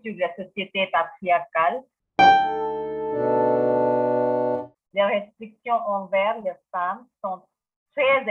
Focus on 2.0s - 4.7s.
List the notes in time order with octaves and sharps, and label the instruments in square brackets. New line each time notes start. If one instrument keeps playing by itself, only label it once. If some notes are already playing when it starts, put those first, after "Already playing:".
[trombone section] D2 D#4 A4 [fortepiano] G5
[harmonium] B2 D4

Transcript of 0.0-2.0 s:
sur la société patriarcale